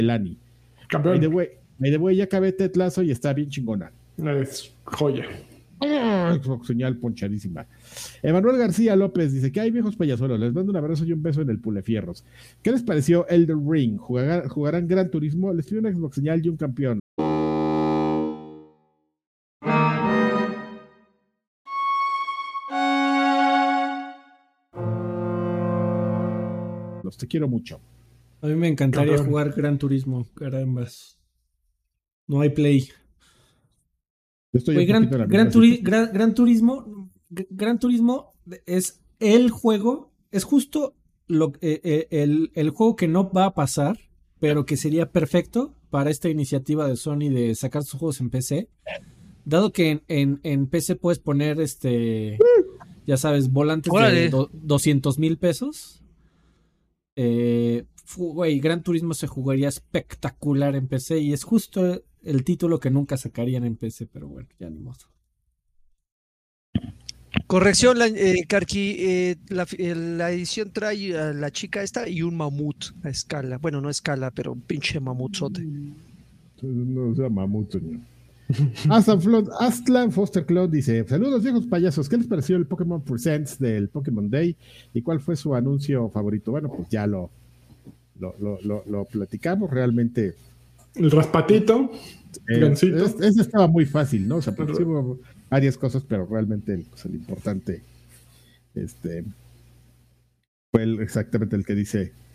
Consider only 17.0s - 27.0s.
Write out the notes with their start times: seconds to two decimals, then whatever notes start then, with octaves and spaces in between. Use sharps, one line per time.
17.18 D#2
19.63 D#3 A3 A#3
20.03 D2 G3 B3 D#5
21.70 C#6
22.71 C#4 F#5
24.75 A2 F3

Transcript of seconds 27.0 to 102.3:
Los te quiero mucho. A mí me encantaría Cabrón. jugar Gran Turismo, carambas. No hay play. Yo estoy Gran, Gran misma Turi- situación. Gran- Gran Turismo, Gran Turismo es el juego, es justo lo, eh, eh, el, el juego que no va a pasar, pero que sería perfecto para esta iniciativa de Sony de sacar sus juegos en PC. Dado que en, en, en PC puedes poner este, ya sabes, volantes Órale. de do- 200 mil pesos. Eh, güey, Gran Turismo se jugaría espectacular en PC y es justo el título que nunca sacarían en PC, pero bueno, ya ni modo. Corrección, la, eh, Karki, eh, la, eh, la edición trae a la chica esta y un mamut a escala. Bueno, no a escala, pero un pinche mamutzote. No sea mamut, señor. Aslan, Foster Cloud dice: Saludos, viejos payasos. ¿Qué les pareció el Pokémon Presents del Pokémon Day? ¿Y cuál fue su anuncio favorito? Bueno, pues ya lo, lo, lo, lo- lo platicamos. Realmente, El raspatito. eh, ese estaba muy fácil, ¿no? O sea, porque sí hubo varias cosas, pero realmente el, pues, el importante este, fue el- exactamente el que dice